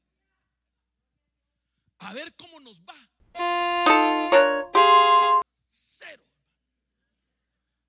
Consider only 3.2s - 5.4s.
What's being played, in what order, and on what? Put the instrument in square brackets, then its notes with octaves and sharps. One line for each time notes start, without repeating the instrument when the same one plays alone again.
[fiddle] F4
[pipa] D#4 A4
D4 A#4 C#5
[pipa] G4 [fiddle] G#4 F5 [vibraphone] C6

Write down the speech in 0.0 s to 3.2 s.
A ver cómo nos va.